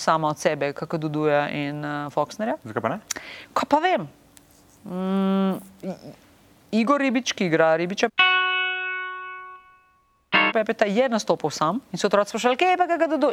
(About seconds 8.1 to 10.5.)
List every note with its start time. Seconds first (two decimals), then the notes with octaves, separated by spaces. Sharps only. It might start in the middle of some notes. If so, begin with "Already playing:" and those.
8.19 F#4
10.34 G3 D#4 F4 A4 C#5